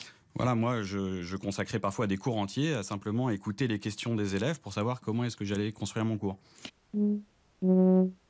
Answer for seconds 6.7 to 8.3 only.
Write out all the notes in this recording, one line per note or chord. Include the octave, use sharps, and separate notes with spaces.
G#3
F#3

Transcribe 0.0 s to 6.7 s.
Voilà, moi, je, je consacrais parfois des cours entiers à simplement écouter les questions des élèves pour savoir comment est-ce que j'allais construire mon cours.